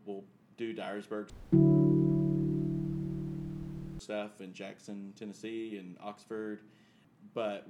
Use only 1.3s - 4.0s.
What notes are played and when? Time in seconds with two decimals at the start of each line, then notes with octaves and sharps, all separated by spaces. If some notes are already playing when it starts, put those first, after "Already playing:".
1.53 D3 F#3 E4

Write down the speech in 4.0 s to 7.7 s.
stuff in Jackson, Tennessee, and Oxford, but